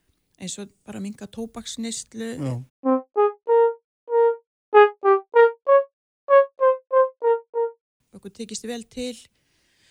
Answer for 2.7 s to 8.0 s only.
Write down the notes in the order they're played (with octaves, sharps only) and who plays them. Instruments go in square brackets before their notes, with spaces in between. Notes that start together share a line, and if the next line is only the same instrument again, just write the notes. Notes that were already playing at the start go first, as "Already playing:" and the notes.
[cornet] C4
G#4
A#4
A#4
G#4
G4
A#4
C#5
C#5
C5
C5
A#4
A#4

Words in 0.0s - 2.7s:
eins og bara minga tóbaksneyslu Já.